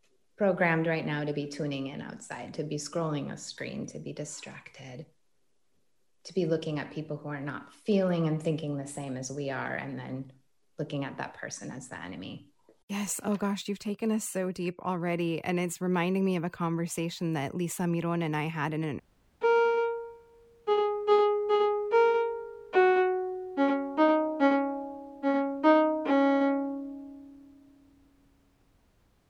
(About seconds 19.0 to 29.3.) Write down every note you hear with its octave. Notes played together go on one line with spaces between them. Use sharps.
A#4
G#4
G#4
G#4
A#4
F#4
C#4
D#4
C#4
C#4
D#4
C#4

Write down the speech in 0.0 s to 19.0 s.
programmed right now to be tuning in outside, to be scrolling a screen, to be distracted, to be looking at people who are not feeling and thinking the same as we are, and then looking at that person as the enemy. Yes. Oh gosh, you've taken us so deep already. And it's reminding me of a conversation that Lisa Miron and I had in an